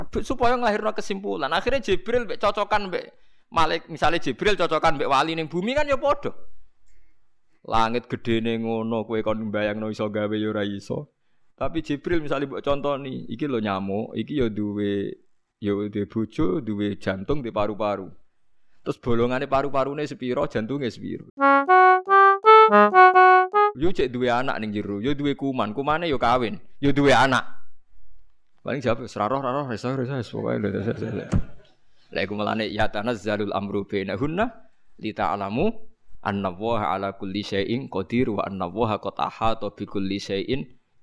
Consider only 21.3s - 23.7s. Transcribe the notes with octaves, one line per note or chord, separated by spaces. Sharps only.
C#4
F#4
G4
A4
G#3
F#4
F#4
G#4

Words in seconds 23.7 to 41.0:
Yo cek duwe anak ning jero, yo duwe kuman, kumane yo kawin, yo duwe anak. Paling jawab seraroh raroh resa resa pokoke lho. Lah iku melane ya tanazzalul amru bainahunna li ta'lamu annallaha ala kulli syai'in qadir wa annallaha qad ahata bi kulli syai'in.